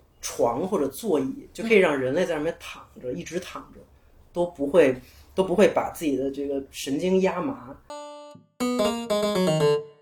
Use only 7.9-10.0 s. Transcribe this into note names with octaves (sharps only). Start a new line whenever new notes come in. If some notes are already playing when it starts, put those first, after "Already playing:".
Already playing: D4
B3
G#3
A#3
G#3
G#3
F#3
D#3
D3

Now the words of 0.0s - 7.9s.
床或者座椅，就可以让人类在上面躺着，一直躺着，都不会都不会把自己的这个神经压麻。